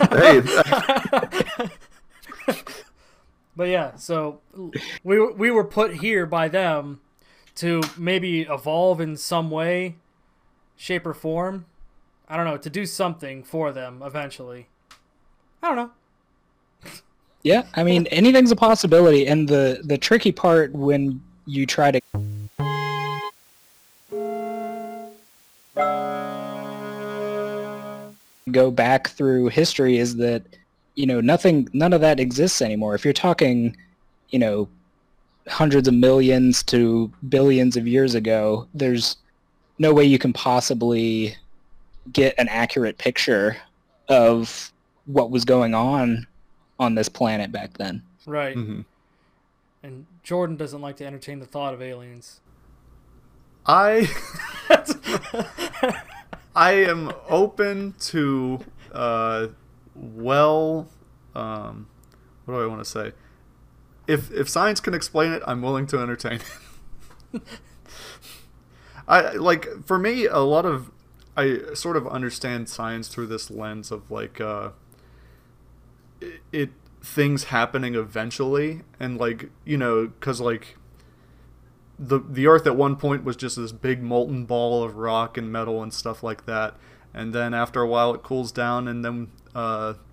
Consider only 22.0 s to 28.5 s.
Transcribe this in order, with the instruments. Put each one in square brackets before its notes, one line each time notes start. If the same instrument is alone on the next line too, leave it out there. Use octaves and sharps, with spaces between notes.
[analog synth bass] G#2
[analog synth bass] D3 [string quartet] G#4 C6
[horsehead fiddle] A3 F5 [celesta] G#4
[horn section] C#3 G#3 [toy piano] D5 F#5 E6